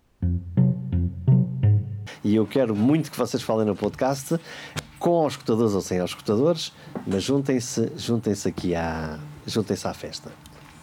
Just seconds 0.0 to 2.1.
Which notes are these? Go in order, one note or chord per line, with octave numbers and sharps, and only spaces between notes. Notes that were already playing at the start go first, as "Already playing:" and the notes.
F2
C3 F#3
F2
C3 F#3
G#2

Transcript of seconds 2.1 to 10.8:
e eu quero muito que vocês falem no podcast, com os escutadores ou sem os escutadores, mas juntem-se juntem aqui à, juntem-se à festa.